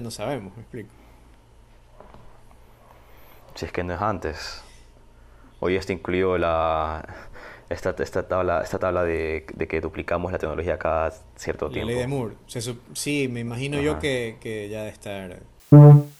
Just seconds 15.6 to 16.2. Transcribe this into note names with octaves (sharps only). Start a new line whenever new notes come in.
D3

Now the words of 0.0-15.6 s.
no sabemos, me explico. Si es que no es antes. Hoy está incluido la, esta, esta tabla, esta tabla de, que duplicamos la tecnología cada cierto tiempo. La ley de Moore. sí, me imagino yo que, que, ya debe estar